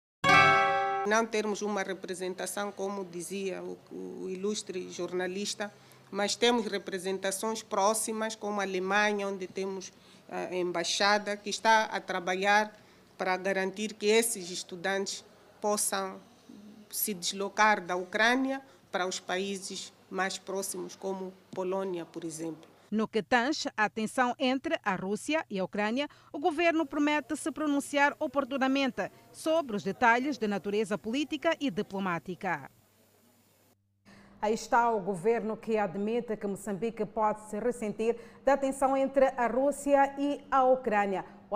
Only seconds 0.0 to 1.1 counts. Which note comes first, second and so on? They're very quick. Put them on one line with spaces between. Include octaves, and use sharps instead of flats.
C#5 G4 E5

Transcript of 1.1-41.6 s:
não termos uma representação, como dizia o, o ilustre jornalista, mas temos representações próximas, como a Alemanha, onde temos a embaixada que está a trabalhar para garantir que esses estudantes possam se deslocar da Ucrânia para os países mais próximos, como Polônia, por exemplo. No que tange a tensão entre a Rússia e a Ucrânia, o governo promete se pronunciar oportunamente sobre os detalhes de natureza política e diplomática. Aí está o governo que admite que Moçambique pode se ressentir da tensão entre a Rússia e a Ucrânia. O